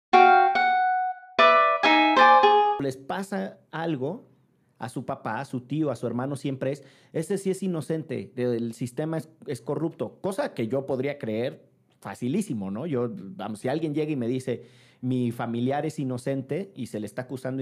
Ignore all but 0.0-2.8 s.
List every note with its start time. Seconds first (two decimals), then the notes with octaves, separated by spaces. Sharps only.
0.13 F#4 F5 G5
0.55 F#5
1.39 B4 D5 E5 B5
1.83 D#4 E5 G#5
2.16 C5 D5 G#5
2.43 G#4